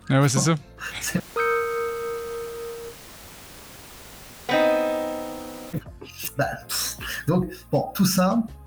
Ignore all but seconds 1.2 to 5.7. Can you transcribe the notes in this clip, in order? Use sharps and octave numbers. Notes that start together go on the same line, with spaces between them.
A#4 D#6 E6 G6 C#7
B3 C4 D#4